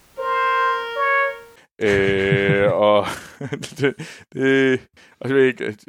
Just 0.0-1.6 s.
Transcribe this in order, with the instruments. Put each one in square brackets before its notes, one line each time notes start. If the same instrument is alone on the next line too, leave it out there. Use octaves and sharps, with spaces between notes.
[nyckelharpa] A#4 [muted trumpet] C5
[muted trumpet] C#5